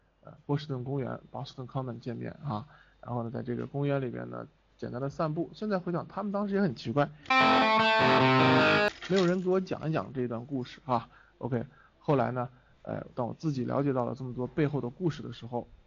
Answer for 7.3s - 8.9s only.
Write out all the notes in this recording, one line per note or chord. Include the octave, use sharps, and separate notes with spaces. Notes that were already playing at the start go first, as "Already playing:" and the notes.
Already playing: C4
A3
A3
A3
C3
C3
D#3
G#3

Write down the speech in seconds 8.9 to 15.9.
没有人给我讲一讲这段故事啊。OK，后来呢，呃，当我自己了解到了这么多背后的故事的时候，